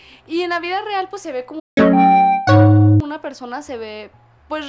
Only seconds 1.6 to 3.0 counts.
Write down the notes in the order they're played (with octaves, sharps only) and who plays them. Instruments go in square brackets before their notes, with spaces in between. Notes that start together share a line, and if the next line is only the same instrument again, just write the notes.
[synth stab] F#3 A3 C#4 [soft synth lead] D#5
[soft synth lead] G5
[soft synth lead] G#2 [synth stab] C#5 F#5